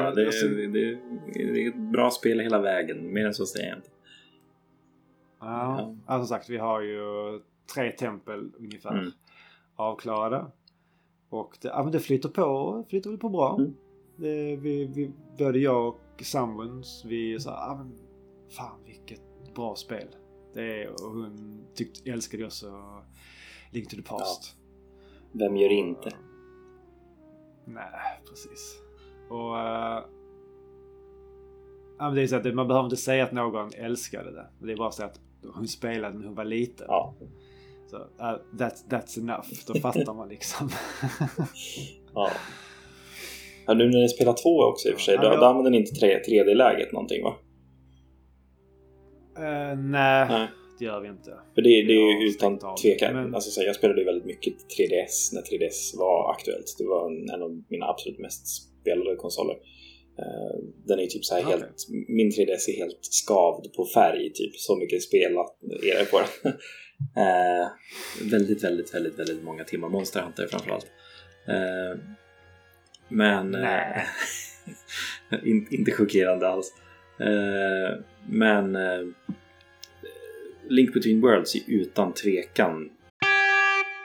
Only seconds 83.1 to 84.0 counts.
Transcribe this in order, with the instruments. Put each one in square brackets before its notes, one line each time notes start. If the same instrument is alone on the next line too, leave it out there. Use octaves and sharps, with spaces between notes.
[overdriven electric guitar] G4 [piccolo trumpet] G#6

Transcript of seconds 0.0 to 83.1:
Ja, Det, alltså- det, det, det är ett bra spel hela vägen. Mer än så säger jag inte. Ja, Ja. som sagt vi har ju tre tempel ungefär Mm. avklarade. Och det, ja, men det flyter på, flyter väl på bra. Mm. Det, vi, vi, både jag och sambon, vi sa ah, men fan vilket bra spel. Det är, och hon tyckte, älskade också Link to the Past. Vem gör inte? Nej, precis. Och... eh, ja, men det är så att man behöver inte säga att någon älskade det. Det är bara så att hon spelade när hon var liten. Ja. Så, uh, that's, that's enough. Då fattar man liksom. ja. Ja, nu när ni spelar två också i och för sig. Ja, Då, jag- då använder ni inte 3, 3D-läget någonting va? Eh, nej, Nej. det gör vi inte. För det, det är ju utan tvekan. Men- Alltså, jag spelade ju väldigt mycket 3DS när 3DS var aktuellt. Det var en, en av mina absolut mest spelade konsoler. Eh, den är typ så Okej. helt... Min 3DS är helt skavd på färg, typ. Så mycket spelat är det på den. Eh, väldigt, väldigt, väldigt, väldigt många timmar Monster Hunter framförallt. Eh, men... eh, in, inte chockerande alls. Eh, men eh, Link Between Worlds är utan tvekan